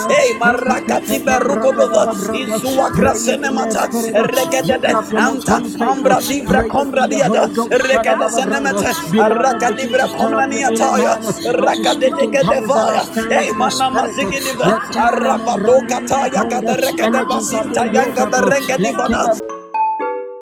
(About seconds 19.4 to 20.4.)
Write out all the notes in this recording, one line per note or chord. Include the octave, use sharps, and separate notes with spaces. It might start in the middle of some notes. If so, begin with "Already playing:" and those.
Already playing: E4 A4 C#5
C#6
A5
D#4 G4 B4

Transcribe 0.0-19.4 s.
Ei marakati berukodova izua grasene mata. Regedede anta. Ambra divra kombra diada. Regede senemete arakadi bra kombra niataya rakade gedevaya ei mana mazigidiva arabado kataya kada regede basinta yanga da regede bana